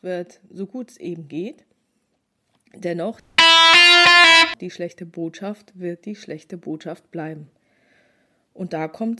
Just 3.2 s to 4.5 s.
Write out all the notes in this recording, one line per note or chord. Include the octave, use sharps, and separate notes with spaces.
E4
F4
F4
E4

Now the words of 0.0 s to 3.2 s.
wird, so gut es eben geht. Dennoch,